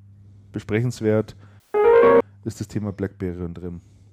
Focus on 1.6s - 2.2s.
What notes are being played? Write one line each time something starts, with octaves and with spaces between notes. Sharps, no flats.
G#4
A#4
C5
C3 G3 A#3 A#4 C#5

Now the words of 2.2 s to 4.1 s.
ist das Thema Blackberry und RIM.